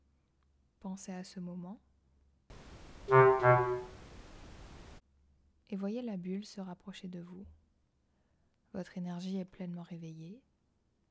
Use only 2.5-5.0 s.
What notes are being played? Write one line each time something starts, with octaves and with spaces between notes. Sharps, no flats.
C3
B2